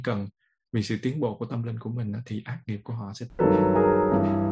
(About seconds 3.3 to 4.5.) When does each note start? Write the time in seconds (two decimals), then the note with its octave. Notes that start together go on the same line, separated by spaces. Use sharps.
3.39 G2 D#3 F#3 A4 B4
3.75 G#4 A#4
4.12 G2 E3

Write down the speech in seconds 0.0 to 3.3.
cần vì sự tiến bộ của tâm linh của mình thì ác nghiệp của họ sẽ